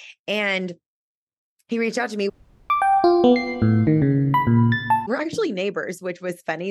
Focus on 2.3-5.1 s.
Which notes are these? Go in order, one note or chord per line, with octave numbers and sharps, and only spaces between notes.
D6
G5
F4
B3
C7
A2
D#3
C#3
B5
A#2
A6
A5